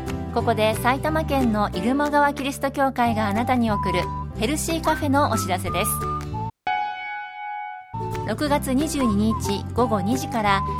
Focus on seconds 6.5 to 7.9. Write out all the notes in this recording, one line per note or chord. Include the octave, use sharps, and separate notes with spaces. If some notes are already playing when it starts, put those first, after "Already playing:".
F#5 G#5